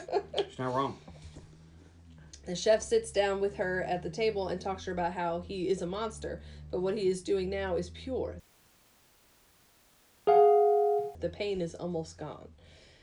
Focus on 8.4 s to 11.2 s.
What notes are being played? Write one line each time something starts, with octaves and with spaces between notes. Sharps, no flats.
G#4 F5 F#5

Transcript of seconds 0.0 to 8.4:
She's not wrong. The chef sits down with her at the table and talks to her about how he is a monster, but what he is doing now is pure.